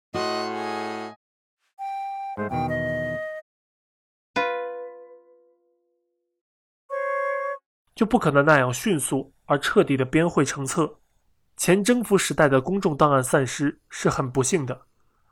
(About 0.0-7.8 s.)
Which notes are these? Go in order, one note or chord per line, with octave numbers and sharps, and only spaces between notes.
A2 F#4 D#5 C6 F#6
G#4 D#5 G#5
G5
G#2 G#3 A3 C5
E2 B2 D#3 G5
D#5
F4 B4
C5 C#5 C#6